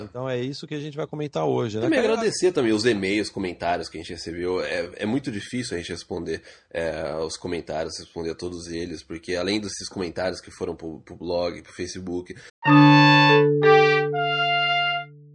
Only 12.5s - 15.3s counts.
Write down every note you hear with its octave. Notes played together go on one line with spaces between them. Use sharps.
D3 D4 B4 C#5 A5 D#6
A4
G4 A4
F5